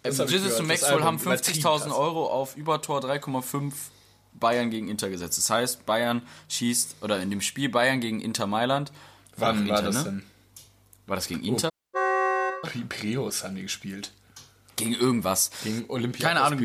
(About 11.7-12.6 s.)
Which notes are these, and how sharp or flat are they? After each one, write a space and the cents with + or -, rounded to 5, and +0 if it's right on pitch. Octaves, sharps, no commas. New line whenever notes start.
F#4 +45 C5 +45